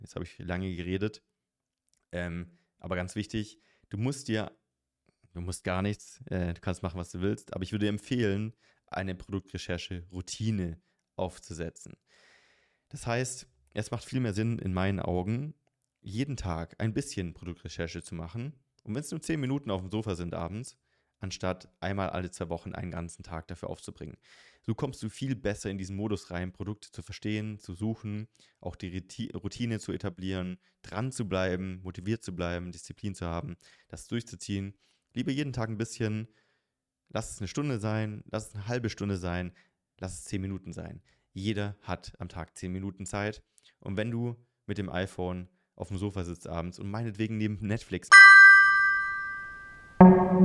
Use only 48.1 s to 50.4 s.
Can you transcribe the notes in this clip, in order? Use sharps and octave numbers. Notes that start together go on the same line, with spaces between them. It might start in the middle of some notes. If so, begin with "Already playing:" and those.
D6 G6 B6
F#3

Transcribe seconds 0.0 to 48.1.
Jetzt habe ich lange geredet. Ähm, aber ganz wichtig, du musst dir, du musst gar nichts, äh, du kannst machen, was du willst, aber ich würde dir empfehlen, eine Produktrecherche-Routine aufzusetzen. Das heißt, es macht viel mehr Sinn in meinen Augen, jeden Tag ein bisschen Produktrecherche zu machen. Und wenn es nur 10 Minuten auf dem Sofa sind abends, anstatt einmal alle zwei Wochen einen ganzen Tag dafür aufzubringen. So kommst du viel besser in diesen Modus rein, Produkte zu verstehen, zu suchen, auch die Routine zu etablieren, dran zu bleiben, motiviert zu bleiben, Disziplin zu haben, das durchzuziehen. Lieber jeden Tag ein bisschen, lass es eine Stunde sein, lass es eine halbe Stunde sein, lass es 10 Minuten sein. Jeder hat am Tag 10 Minuten Zeit und wenn du mit dem iPhone auf dem Sofa sitzt abends und meinetwegen neben Netflix